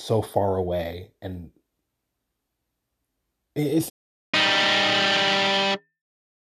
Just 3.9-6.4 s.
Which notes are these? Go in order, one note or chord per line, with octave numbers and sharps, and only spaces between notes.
G3 D#4